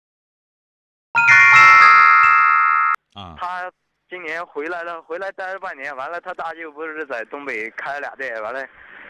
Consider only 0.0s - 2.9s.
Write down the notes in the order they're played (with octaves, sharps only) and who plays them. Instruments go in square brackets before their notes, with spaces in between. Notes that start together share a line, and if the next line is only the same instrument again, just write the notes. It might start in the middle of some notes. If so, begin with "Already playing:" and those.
[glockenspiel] A#5 F6 D#7
C#6 F#6 A6 A#6 C7 D7
A5 C#6 E6 A#6 C7 E7
D#6 F6 G#6
E7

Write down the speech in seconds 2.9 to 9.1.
啊，他今年回来了，回来待了半年，完了他大舅不是在东北开了俩店，完了